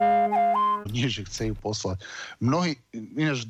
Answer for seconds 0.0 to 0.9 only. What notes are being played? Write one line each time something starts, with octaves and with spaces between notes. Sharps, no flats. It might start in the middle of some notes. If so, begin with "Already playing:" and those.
Already playing: G#3 F5
G#5
F5
C6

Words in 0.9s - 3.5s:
nie, že chce ju poslať. Mnohí, ináč